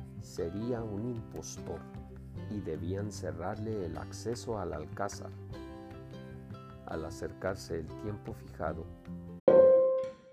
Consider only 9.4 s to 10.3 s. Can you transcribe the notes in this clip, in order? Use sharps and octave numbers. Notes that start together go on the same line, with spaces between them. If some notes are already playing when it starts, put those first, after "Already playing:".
C5